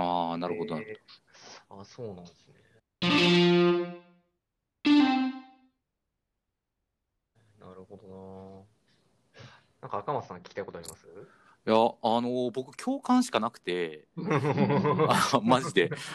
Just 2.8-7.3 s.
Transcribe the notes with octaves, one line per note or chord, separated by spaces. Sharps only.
F3
D3
F3
D4
C4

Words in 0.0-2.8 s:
ああ、なるほど。えーあ、そうなんですね。